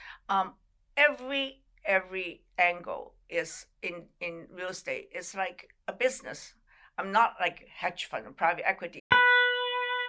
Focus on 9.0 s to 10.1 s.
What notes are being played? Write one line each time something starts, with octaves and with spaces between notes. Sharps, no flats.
B4